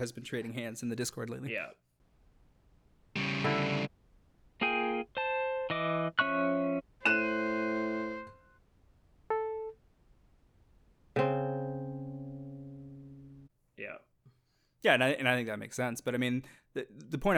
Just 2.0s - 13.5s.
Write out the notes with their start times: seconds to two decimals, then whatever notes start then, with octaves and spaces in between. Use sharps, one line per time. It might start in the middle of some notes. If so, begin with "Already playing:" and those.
3.16 C#3 G3
3.44 D3 E4
4.61 A#3 F4 G#4 G5 G#5
5.17 C5 A5
5.70 E3 D#5 D6
6.19 F3 C#4 E5 C#6 F#6
7.05 A2 C5 F#6 D#7 E7
9.30 A4
11.16 C#3 C4